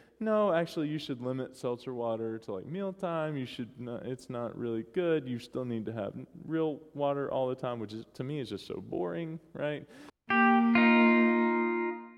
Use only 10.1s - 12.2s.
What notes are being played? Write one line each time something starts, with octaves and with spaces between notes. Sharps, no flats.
A#3 G4
D#4 F4